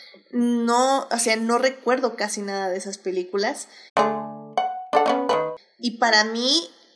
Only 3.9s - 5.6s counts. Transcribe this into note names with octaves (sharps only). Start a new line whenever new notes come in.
D3 A3 G#4
F#5
D4 A4 F#5
B3 C#4 D#4
D#3 E3 B4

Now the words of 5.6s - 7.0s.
Y para mí,